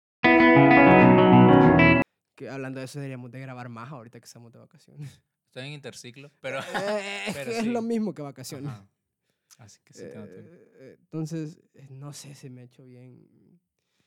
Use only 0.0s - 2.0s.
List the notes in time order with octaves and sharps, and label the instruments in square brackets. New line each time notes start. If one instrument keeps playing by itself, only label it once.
[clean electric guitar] B3 [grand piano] E4
[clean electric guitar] B3
C#3
B3
[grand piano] C#4
[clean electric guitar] F#3 [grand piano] D#4
[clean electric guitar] B2
F#3
B2
[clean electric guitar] D#3 [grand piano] C#4
[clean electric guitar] E2
E4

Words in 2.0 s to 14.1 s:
que hablando de eso deberíamos de grabar más ahorita que estamos de vacaciones. Estoy en interciclo, pero... Eh, es pero es sí. lo mismo que vacaciones. Ajá. Así que sí. Eh, eh, entonces, eh, no sé, se me ha hecho bien.